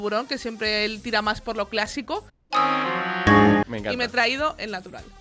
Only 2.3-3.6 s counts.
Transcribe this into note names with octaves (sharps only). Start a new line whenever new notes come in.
D#3 C4 C#4 G#5 D#6 E6
F3 F#3 F4
G#2 D4 G#4 C#6 G#6 A#6